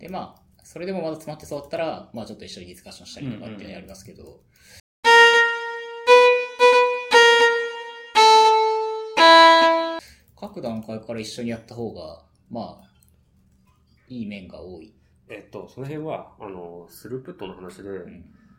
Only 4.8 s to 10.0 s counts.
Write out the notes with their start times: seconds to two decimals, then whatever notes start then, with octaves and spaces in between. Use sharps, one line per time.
5.05 A#4
6.07 B4
6.60 B4
7.11 A#4
8.15 A4
9.17 E4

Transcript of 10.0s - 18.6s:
各段階から一緒にやった方が、まあ、いい面が多い。えっと、その辺は、あの、スループットの話で、うん。